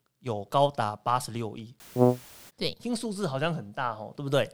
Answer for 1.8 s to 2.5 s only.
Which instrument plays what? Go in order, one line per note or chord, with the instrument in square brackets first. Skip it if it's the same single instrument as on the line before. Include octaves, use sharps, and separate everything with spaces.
[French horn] B2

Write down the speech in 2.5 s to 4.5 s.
对，听数字好像很大哦，对不对？